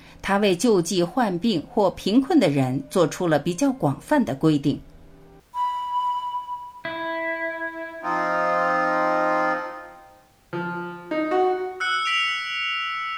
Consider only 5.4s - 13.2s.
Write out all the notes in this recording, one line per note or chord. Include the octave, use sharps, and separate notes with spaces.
B5
E4
F3 C4 D#4 F4
F3
D#4
F#4
E6 F#6 C#7
B6 D7 F7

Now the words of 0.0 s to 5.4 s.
他为救济患病或贫困的人做出了比较广泛的规定。